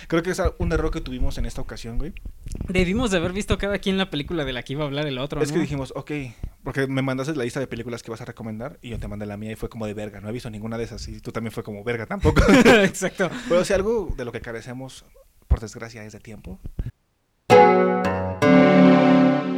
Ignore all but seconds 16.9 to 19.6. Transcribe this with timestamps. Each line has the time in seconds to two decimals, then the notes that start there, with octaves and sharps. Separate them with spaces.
17.50 F#3 B3 G#4
18.05 F#2
18.42 D3 F#3 C4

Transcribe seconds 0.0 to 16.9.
Creo que es un error que tuvimos en esta ocasión, güey. Debimos de haber visto cada quien la película de la que iba a hablar el otro, Es ¿no? que dijimos, ok, porque me mandaste la lista de películas que vas a recomendar y yo te mandé la mía y fue como de verga. No he visto ninguna de esas y tú también fue como verga tampoco. Exacto. Pero si algo de lo que carecemos, por desgracia, es de tiempo.